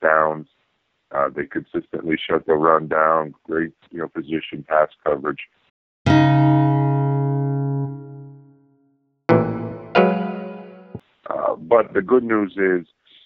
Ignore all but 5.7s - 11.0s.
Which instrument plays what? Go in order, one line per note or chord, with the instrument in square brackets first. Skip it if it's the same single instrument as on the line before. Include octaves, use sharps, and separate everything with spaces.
[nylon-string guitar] C#3 D#4
[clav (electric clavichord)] A1 A#2 E3
F#3 G#3 B4 F5